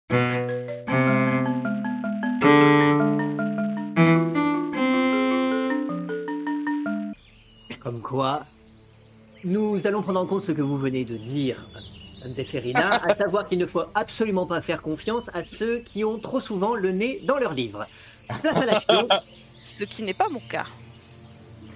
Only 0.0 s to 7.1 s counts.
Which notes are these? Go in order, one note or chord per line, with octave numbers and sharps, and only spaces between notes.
B2 B4
B4
B4
D5
C3 B3
G#3
B3
B3
G#3
B3
G#3
B3
D3 G#4
G#4
D4
G#3
D4
G#3
G#3
D4
E3 B3
F4
D4 D5
F4
B3 C4
F4
G#4
F4
A4
D4
F3
A4
D4
D4
D4
G#3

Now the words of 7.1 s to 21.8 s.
Comme quoi, nous allons prendre en compte ce que vous venez de dire, À savoir qu'il ne faut absolument pas faire confiance à ceux qui ont trop souvent le nez dans leurs livres. Place à l'action. Ce qui n'est pas mon cas.